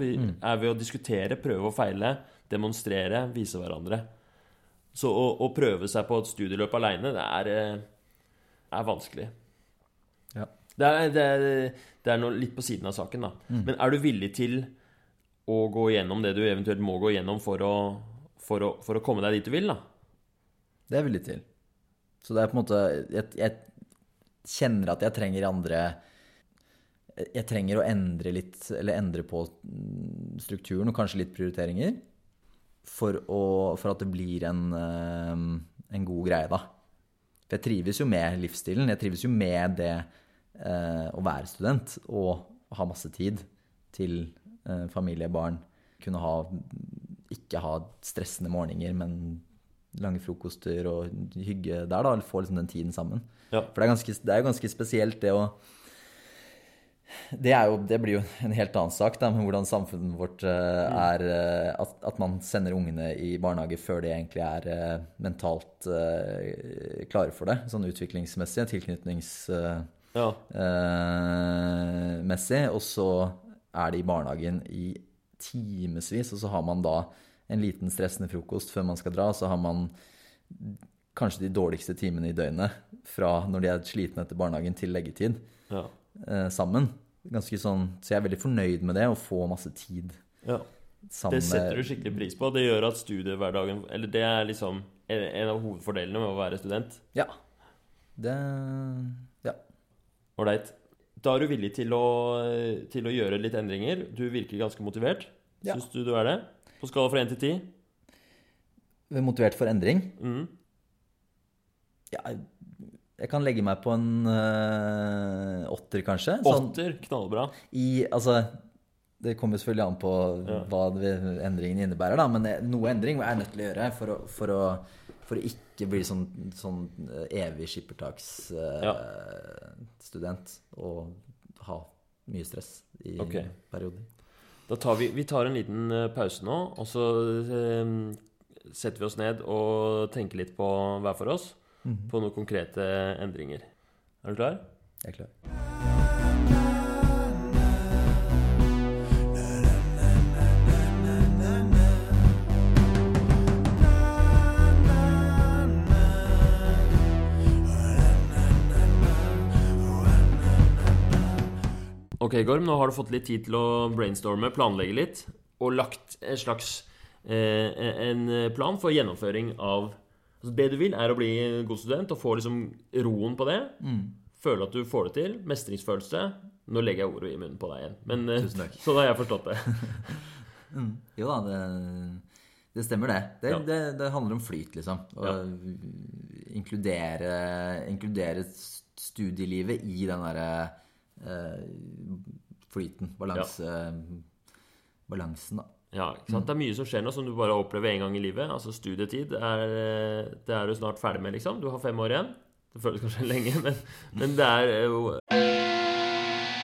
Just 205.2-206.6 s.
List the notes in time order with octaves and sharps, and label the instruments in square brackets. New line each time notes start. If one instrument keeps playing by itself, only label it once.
[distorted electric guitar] A#2 B3 [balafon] A3 B4 [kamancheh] F4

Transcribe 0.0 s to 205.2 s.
Vi er ved å diskutere, prøve og feile, demonstrere, vise hverandre. Så å, å prøve seg på et studieløp aleine, det er, eh, er vanskelig. Ja. Det er, det er, det er noe litt på siden av saken, da. Men er du villig til å gå gjennom det du eventuelt må gå gjennom for å, for å, for å komme deg dit du vil, da? Det er jeg villig til. Så det er på en måte Jeg, jeg kjenner at jeg trenger andre Jeg trenger å endre litt, eller endre på strukturen og kanskje litt prioriteringer. For, å, for at det blir en, eh, en god greie, da. For jeg trives jo med livsstilen. Jeg trives jo med det eh, å være student og ha masse tid til eh, familie, barn. Kunne ha Ikke ha stressende morgener, men lange frokoster og hygge der, da. Eller få liksom den tiden sammen. Ja. For det er, ganske, det er jo ganske spesielt, det å det, er jo, det blir jo en helt annen sak, da, med hvordan samfunnet vårt eh, er eh, at, at man sender ungene i barnehage før de egentlig er eh, mentalt klare for det. Sånn utviklingsmessig, tilknytningsmessig. Ja. og så er de i barnehagen i timevis, og så har man da en liten stressende frokost før man skal dra, så har man kanskje de dårligste timene i døgnet fra når de er slitne etter barnehagen til leggetid ja. eh, sammen. Ganske sånn, så jeg er veldig fornøyd med det, å få masse tid ja. sammen Det setter du skikkelig pris på. Det gjør at studiehverdagen Eller det er liksom en av hovedfordelene med å være student. Ja. Det Ja. Ålreit. Da er du villig til å, til å gjøre litt endringer. Du virker ganske motivert. Ja. Syns du du er det? På skala fra 1 til 10? Motivert for endring. Mm. Ja, jeg kan legge meg på en øh, åtter, kanskje. Sånn, Åtter, knallbra. i Altså, Det kommer selvfølgelig an på hva det, endringen innebærer, da. Men noe endring er jeg nødt til å gjøre for å, for å, for å ikke bli sånn, sånn eh, evig skippertaksstudent og ha mye stress i okay. perioder. Da tar vi, vi tar en liten eh, pause nå, og så eh, setter vi oss ned og tenker litt på hver for oss. På noen konkrete endringer. Er du klar? Jeg er klar. Ok, Gorm, nå har du fått litt tid til å brainstorme, planlegge litt, og lagt en slags eh, en plan for gjennomføring av altså Det du vil, er å bli god student og få liksom roen på det. Føle at du får det til. Mestringsfølelse. Nå legger jeg ordet i munnen på deg igjen, men sånn har jeg forstått det. Jo da, det, det stemmer det. Det, Ja. det. det handler om flyt, liksom. Å Ja. inkludere, inkludere studielivet i den derre flyten. Balanse, Balansen, da. Ja, ikke sant? Det er mye som skjer nå som du bare opplever én gang i livet. Altså Studietid er, eh, det er du snart ferdig med, liksom. Du har fem år igjen. Det føles kanskje lenge, men, men det er eh,